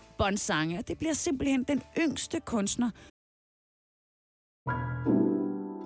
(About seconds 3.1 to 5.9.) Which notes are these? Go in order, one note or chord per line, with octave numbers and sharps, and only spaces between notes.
E1 B5 F6 G#6
G3 B3 C4 D4 E4 F#4